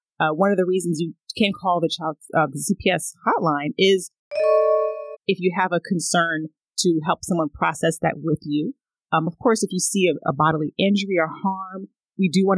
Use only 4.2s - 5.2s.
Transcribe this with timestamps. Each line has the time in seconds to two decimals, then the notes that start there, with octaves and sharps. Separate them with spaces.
4.31 D5
4.35 D#5
4.40 A4
4.44 C#6